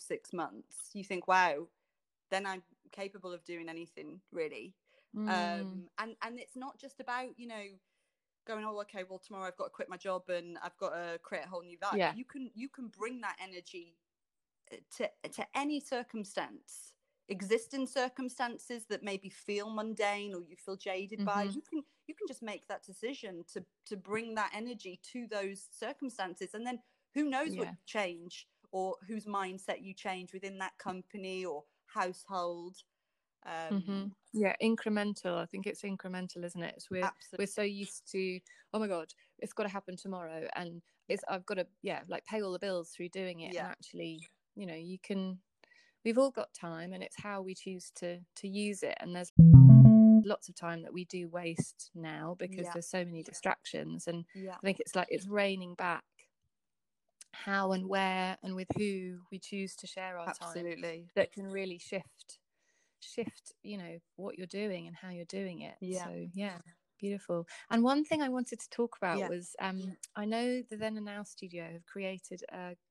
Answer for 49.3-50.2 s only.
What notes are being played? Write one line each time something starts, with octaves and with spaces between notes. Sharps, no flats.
E3
C3
A3
A3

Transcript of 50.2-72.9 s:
lots of time that we do waste now because Yeah. there's so many distractions and yeah i think it's like it's raining back how and where and with who we choose to share our time absolutely that can really shift shift you know what you're doing and how you're doing it Yeah. so yeah beautiful and one thing i wanted to talk about Yeah. was um i know the then and now studio have created a,